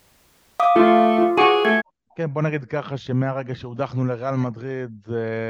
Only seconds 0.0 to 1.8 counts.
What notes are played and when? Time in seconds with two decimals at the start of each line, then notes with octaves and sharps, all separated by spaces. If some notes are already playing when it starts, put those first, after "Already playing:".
0.60 F5 D6 D#6
0.76 A3 F4
1.18 F4
1.37 F#4 G#4 G#5 C#6 D6
1.65 A3 G#6